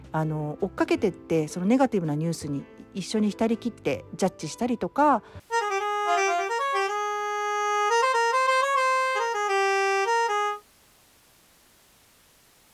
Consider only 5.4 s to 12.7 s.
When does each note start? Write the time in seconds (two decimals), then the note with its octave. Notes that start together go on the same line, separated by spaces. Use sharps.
5.52 A#4
5.61 G#4
5.70 G4
5.80 G#4
6.07 F4
6.17 G4
6.28 F4
6.38 G4
6.49 A#4
6.60 C#5
6.74 G4
6.88 G#4
7.90 A#4
8.02 C5
8.14 A#4
8.33 C5
8.48 C5
8.62 C#5
8.77 C5
9.15 G#4
9.19 A#4
9.34 G#4
9.49 G4
10.06 A#4
10.29 G#4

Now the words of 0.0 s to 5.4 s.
あの追っかけてってそのネガティブなニュースに一緒に浸りきってジャッジしたりとか